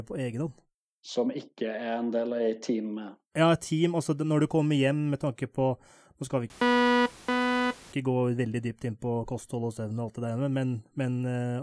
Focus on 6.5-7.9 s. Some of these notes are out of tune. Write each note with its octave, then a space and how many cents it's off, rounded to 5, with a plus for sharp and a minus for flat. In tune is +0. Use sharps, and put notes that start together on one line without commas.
B3 -20
B3 +10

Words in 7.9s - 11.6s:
ikke gå veldig dypt inn på kosthold og søvn og alt det der, men, men uh,